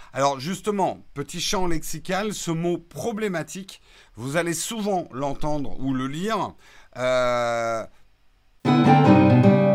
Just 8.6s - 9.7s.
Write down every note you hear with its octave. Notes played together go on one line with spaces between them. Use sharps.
D3 B3 E4 B4 F#5
D3 A#3 C4 A4 G5
G2 C3 G3 D#4 B4 C5
B2
C#3 G3